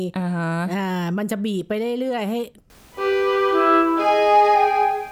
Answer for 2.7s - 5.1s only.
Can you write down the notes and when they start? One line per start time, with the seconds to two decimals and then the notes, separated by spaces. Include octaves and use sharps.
2.95 G4 B4
3.51 E4
3.97 G#4 D#5 G#5
4.53 G5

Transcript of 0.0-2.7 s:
อ่าฮะอ่ามันจะบีบไปเรื่อยๆให้